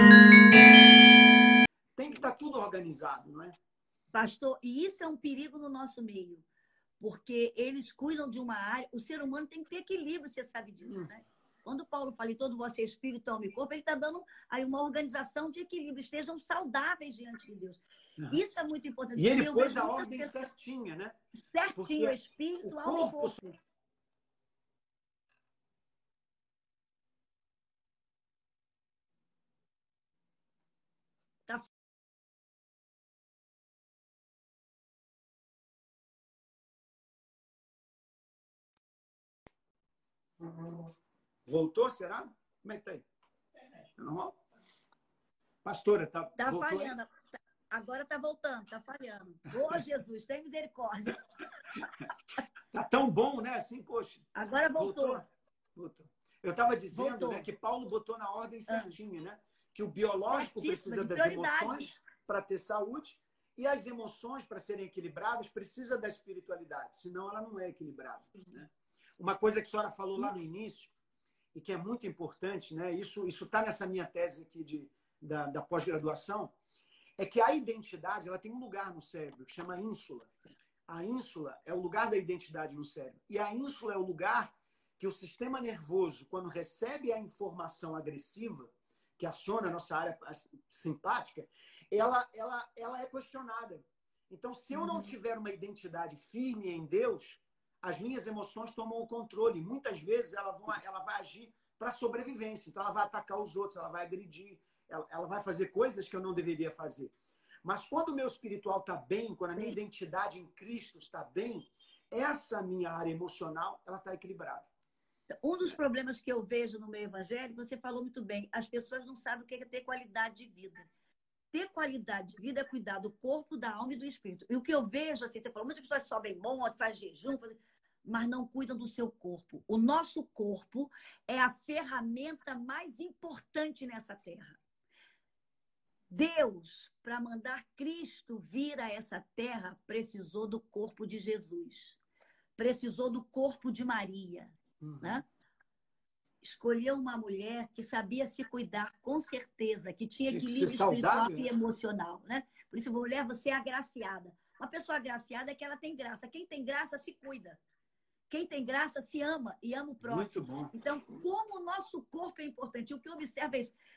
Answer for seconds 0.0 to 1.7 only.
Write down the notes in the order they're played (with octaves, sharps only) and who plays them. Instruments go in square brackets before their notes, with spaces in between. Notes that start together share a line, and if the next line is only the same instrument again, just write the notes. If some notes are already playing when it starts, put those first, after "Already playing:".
Already playing: [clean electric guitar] G#3 A#3
[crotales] G#6
C#7
[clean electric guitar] A3 B3 [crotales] D7
[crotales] G7